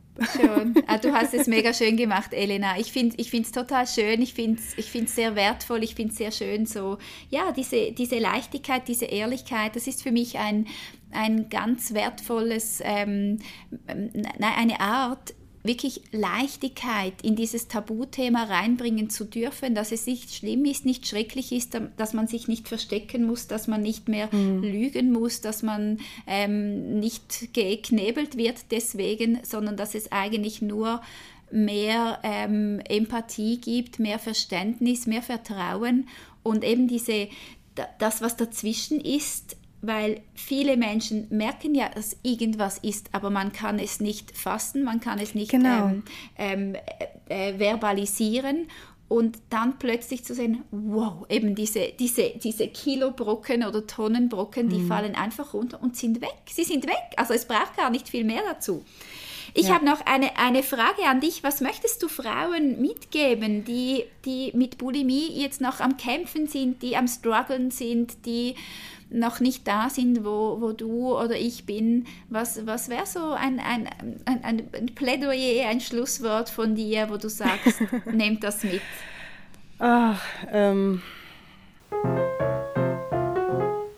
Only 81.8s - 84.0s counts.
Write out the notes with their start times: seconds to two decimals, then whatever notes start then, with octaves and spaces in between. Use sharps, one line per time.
81.92 G#4
82.04 C3 F3
82.16 C5
82.40 C2 C#5
82.75 C3 F3 C5
83.12 C2 F4
83.36 F#4
83.48 C3 F3
83.60 G#4